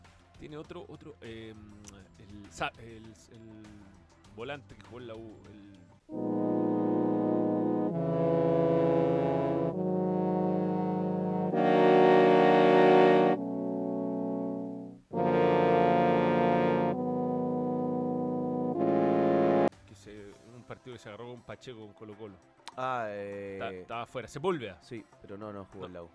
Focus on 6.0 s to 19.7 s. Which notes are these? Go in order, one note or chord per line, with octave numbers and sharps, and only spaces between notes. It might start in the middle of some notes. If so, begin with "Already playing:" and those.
A#2 F3 G#3 B3 D#4
F2 C#3 E3
G#2 D#3 F#3
D#3 F#3 A#3 D4 F#4
B2 F#3 A3 C#4
F#2 D3 F3 A#3
G#2 D#3 F#3 B3
A2 E3 G#3 C#4 F4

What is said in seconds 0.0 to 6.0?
tiene otro, otro eh, el, sa- el- el volante que jugó en la U, el,